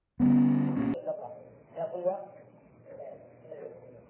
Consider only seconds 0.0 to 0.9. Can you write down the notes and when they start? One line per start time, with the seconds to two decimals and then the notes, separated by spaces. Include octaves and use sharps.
0.20 D3 G3 B3 C#4
0.77 A#2 A#3 C#4